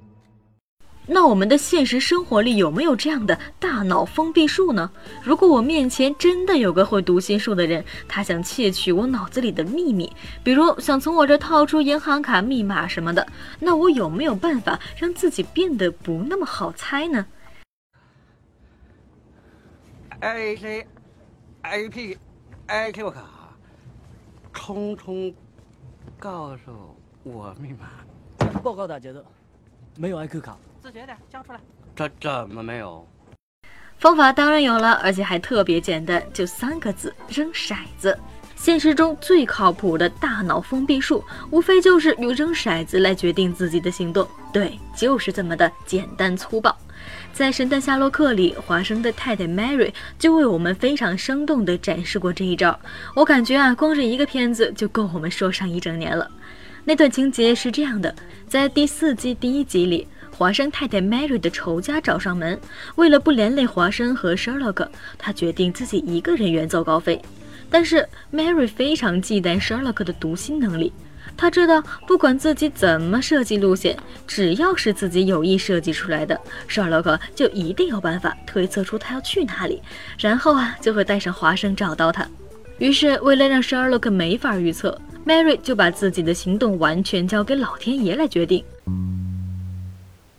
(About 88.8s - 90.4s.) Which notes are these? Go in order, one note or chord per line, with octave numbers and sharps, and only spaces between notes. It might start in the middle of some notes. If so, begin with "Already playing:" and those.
F#2